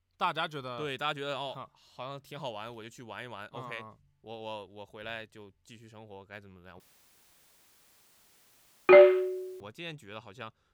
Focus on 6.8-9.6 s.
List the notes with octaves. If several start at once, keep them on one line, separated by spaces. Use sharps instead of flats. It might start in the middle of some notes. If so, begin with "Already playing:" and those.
F#4 D5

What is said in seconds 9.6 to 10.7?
我渐渐觉得好像